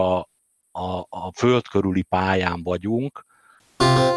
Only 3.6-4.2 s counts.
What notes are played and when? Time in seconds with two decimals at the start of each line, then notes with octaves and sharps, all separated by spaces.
3.80 C3 F4
3.96 C3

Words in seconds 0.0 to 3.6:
a, a, a föld körüli pályán vagyunk,